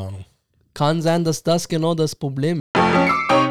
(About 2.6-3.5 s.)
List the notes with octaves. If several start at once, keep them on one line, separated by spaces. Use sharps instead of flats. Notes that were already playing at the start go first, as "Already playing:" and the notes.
F1 F2 A3
F2 C#4
D6 E6 C7 C#7
C3 D#4 C#5 G5 C#6 D#6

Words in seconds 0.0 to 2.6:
Ahnung. Kann sein, dass das genau das Problem